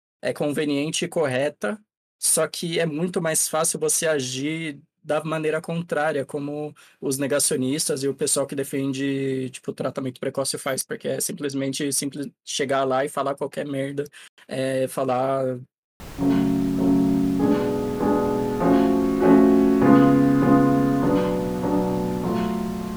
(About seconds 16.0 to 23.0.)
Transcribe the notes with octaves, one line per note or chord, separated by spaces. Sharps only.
C#3 F#3 A3
C#3 F#3 A3
B2 G#3 D4 G#4
B2 G#3 D4 G#4
F3 A3 C#4 F#4
F3 A3 C#4 F#4
C#3 G#3 B3 F4
C#3 G#3 B3 F4
B2 F#3 B3 D4
B2 F#3 B3 D4
F#3 A3 F4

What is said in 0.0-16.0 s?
é, conveniente e correta. Só que é muito mais fácil você agir da maneira contrária, como os negacionistas e o pessoal que defende, tipo, tratamento precoce faz, porque é simplesmente simples chegar lá e falar qualquer merda, é, falar